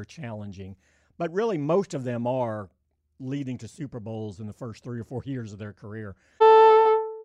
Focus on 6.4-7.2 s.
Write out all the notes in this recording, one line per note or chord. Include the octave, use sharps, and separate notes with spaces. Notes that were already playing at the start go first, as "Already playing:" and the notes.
Already playing: A4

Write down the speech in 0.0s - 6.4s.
challenging. But really, most of them are leading to Super Bowls in the first three or four years of their career.